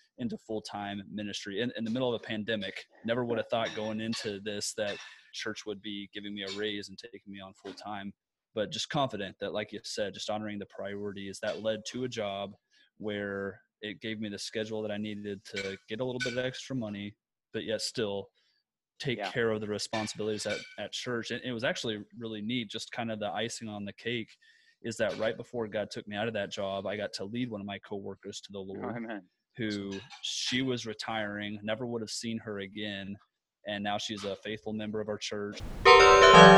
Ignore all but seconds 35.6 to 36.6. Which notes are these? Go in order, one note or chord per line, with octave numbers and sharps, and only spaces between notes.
G4 A#4 B4 F#5 A#5 C6
G4 C#5 D5 C6 E6 F6
G4 B4 E5 F#6
E3 F#3 D5 F5 D#6 G#6